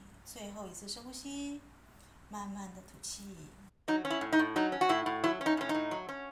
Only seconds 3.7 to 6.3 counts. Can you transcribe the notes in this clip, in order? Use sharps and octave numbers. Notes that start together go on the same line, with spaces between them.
F#3 D#4
C#4
E4
A2
D#4
A2
F#3 D#4
C#4
F#4
A2 E4
A2
F#3 E4
C#4
D#4
A2 C#4
D#4
A2
F#3
C#4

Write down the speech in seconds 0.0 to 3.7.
最后一次深呼吸，慢慢的吐气。